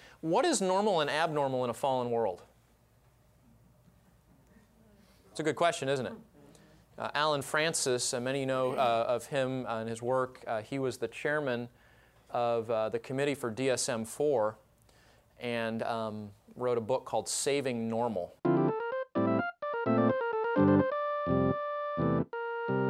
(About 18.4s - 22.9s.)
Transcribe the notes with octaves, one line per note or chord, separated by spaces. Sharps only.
D3 F3 C4 E4 F4
G4
A4
A#4
C5
A2 G3 C4 E4 D5
E5
F5
D5
A#4
A#2 A3 C4 E5
D5
C5
A#4
A4
A#4
G2 D3 G3 D4 C5
C5
C5
D5
F2 C3 G3
E2 C3 E3 A3
A#4
C3 G3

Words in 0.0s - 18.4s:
What is normal and abnormal in a fallen world? It's a good question, isn't it? Uh, Allen Frances, many know uh, of him and his work. Uh, he was the chairman of uh, the committee for DSM 4 and um, wrote a book called Saving Normal.